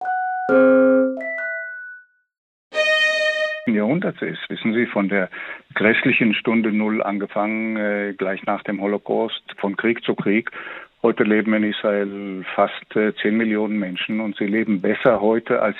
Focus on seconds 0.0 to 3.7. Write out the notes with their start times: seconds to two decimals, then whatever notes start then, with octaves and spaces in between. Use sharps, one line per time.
0.01 F#5 F#6
0.49 C4 G#4 C5 F6
1.17 E5 B6
1.38 F#6
2.75 D#5